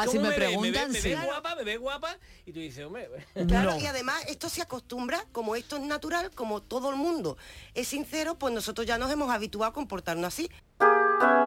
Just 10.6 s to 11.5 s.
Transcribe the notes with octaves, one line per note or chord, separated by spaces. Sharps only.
A#3 G4 G#4
B3 C#4 E5 G#5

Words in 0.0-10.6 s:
Ah, si ¿Cómo me me, ves? ¿Me, preguntan, me ves sí. guapa? ¿Me ves guapa? Y tú dices, hombre... Claro, No. y además esto se acostumbra, como esto es natural, como todo el mundo es sincero, pues nosotros ya nos hemos habituado a comportarnos así.